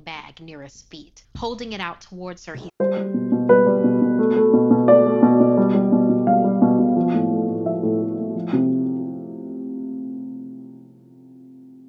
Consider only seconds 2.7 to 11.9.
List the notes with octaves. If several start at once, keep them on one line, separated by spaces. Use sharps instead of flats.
G3 C5
G3
B2
B2
G3 B4
G3
B2
B2
A3
A3
B2
B2
A3 D5
A3
B2
B2
G3
G3
B2
B2
G3 F5
G3
B2
B2
F3
A2
A3
A2
F3 E5
A2
A3
A2
F3
C3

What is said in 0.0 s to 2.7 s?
bag near his feet. Holding it out towards her, he